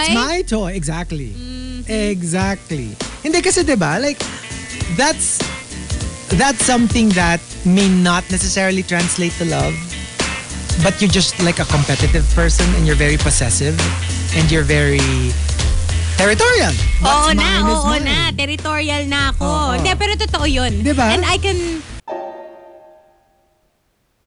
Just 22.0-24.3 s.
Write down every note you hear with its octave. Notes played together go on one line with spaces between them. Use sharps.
F4 C#5 D#5 G5 A5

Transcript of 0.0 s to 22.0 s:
It's my toy. Exactly. Exactly. Hindi kasi 'di ba? Like that's that's something that may not necessarily translate to love. But you're just like a competitive person and you're very possessive and you're very territorial. Oo What's na, mine is oo na. Territorial na ako. Oo. Hindi, pero totoo yun. Diba? And I can